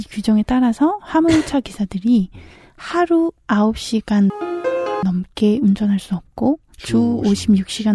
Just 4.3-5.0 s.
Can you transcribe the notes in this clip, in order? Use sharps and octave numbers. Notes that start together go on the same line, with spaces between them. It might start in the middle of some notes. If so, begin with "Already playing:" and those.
Already playing: G#4
F4
C5
G#4